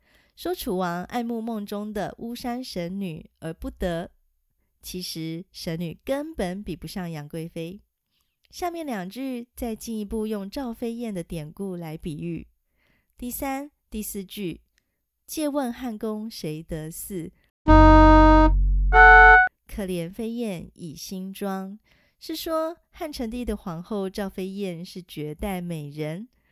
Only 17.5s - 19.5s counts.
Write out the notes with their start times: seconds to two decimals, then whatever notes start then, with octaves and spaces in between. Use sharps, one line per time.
17.68 F#1 D#4
18.94 A4 F#5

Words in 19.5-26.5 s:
可怜飞燕倚新妆，是说汉成帝的皇后赵飞燕是绝代美人。